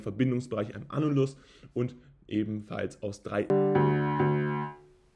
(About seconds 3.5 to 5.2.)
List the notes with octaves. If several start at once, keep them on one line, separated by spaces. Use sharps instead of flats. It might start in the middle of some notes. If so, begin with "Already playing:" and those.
Already playing: D3 G3
D2
D2